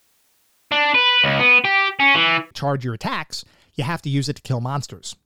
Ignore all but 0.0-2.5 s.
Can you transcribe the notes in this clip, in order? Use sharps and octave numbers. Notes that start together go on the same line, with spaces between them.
D4
B4
C#2
B3
G4
C#4
E3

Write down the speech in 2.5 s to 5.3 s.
charge your attacks, you have to use it to kill monsters.